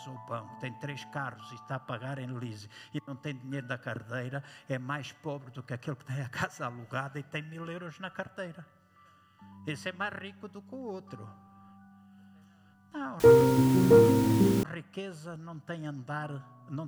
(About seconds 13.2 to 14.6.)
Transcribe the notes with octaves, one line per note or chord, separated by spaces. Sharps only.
C3 A#4
C4
C3
F#3
A2 A#4
C4
A2
G3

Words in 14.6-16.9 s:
riqueza não tem andar, não